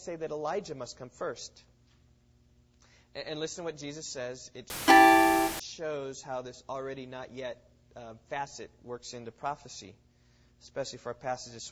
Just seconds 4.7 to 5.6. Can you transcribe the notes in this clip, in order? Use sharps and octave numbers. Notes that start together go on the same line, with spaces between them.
E4 G4 A5